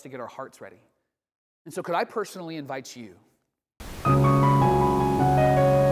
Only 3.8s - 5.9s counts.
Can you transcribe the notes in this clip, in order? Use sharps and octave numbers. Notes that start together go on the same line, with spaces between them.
C#2 C#3 F#3 D#6
C#6
B5
C#2 C#3 F#3 G#5
B5
G#5
C#2 C#3 F#3 F#5
D#5
C#5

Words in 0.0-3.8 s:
to get our hearts ready. And so could I personally invite you